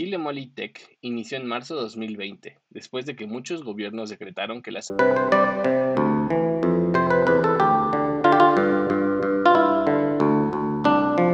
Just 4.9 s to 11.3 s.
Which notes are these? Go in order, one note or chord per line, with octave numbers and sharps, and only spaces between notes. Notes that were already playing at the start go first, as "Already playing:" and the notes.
Already playing: G2 G3
C3 B4
C5
G3 D5
C3
D2
E3
F2
C3 C5
B4
E2 B4
A4
D2 G4
D3
D3 F4
G4
F4
G2
G2
G2
F4
G2 E4
D3
D2
D2
C2 D4
F3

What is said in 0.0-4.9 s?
Chile Molitech inició en marzo de 2020, después de que muchos gobiernos decretaron que las